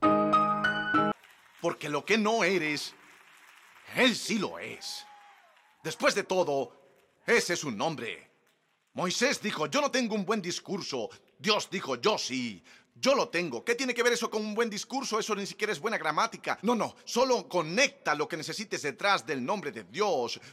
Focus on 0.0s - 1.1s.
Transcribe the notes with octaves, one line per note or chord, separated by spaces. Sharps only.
D#3 G#3 D#4 D#6
D#6
F#6
D#3 G#3 E6